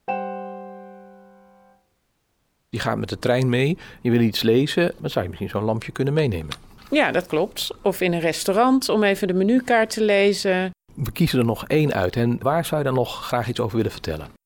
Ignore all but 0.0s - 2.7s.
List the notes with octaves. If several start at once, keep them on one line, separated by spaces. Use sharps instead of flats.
G3 C5 F#5 G5 E7